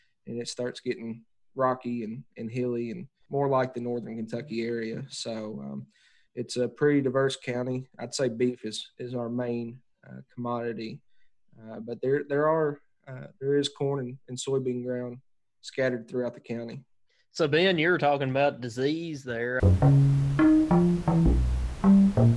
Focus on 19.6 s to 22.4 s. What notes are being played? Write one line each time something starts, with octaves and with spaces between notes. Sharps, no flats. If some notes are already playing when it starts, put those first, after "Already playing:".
F#2
C#3
D#4
F3
E3
B1
G3
A#2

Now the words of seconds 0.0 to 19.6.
and it starts getting rocky and, and hilly and more like the northern Kentucky area. So. It's a pretty diverse county. I'd say beef is is our main uh, commodity, uh, but there there are uh, there is corn and, and soybean ground scattered throughout the county. So Ben, you were talking about disease there.